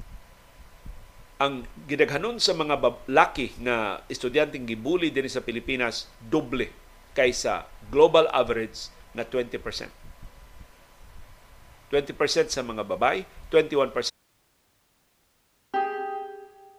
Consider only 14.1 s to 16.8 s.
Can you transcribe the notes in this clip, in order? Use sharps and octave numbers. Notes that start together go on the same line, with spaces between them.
G4 G#4